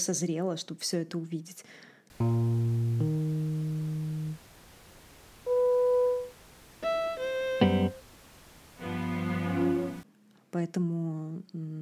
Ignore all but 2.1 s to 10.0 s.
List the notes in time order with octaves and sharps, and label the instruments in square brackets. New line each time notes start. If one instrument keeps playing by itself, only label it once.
[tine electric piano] A#2
D#3
[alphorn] B4
[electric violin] E5
C5
[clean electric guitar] F#2 G3 B3
[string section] G2 F3 B3
[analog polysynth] C#4 F4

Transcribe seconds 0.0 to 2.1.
созрела, чтобы все это увидеть.